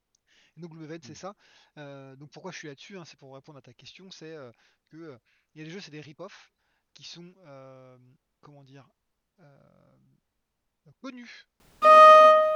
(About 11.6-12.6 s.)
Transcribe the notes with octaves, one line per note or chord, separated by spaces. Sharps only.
D#5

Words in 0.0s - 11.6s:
Donc Gloomhaven c'est Mm. ça. Euh, donc pourquoi je suis là-dessus, hein, c'est pour répondre à ta question, c'est euh, que euh, il y a des jeux, c'est des rip-off qui sont, euh, comment dire, euh, connus.